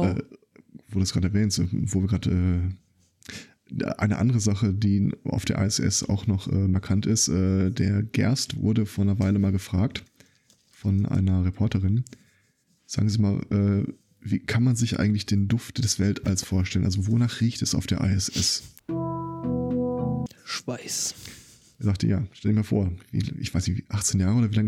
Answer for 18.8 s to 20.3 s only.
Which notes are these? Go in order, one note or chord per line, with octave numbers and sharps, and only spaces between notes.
E2 C3 F3 E4
E2 C3 F3 B3
B3
E2 C3 E3 A3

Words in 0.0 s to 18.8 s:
Äh, wo du es gerade erwähnst, wo wir gerade äh, eine andere Sache, die auf der ISS auch noch äh, markant ist, äh, der Gerst wurde vor einer Weile mal gefragt von einer Reporterin. Sagen Sie mal, äh, wie kann man sich eigentlich den Duft des Weltalls vorstellen? Also wonach riecht es auf der ISS?